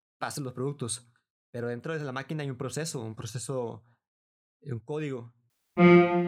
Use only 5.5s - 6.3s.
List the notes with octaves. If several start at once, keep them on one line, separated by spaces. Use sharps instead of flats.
F3